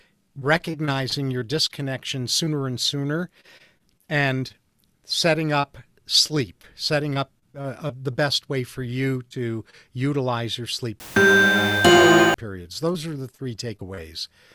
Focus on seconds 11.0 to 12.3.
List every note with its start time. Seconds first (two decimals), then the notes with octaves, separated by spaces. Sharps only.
11.16 G#2 G3 G6
11.84 A1 E3 F4 F#7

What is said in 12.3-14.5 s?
periods. Those are the three takeaways.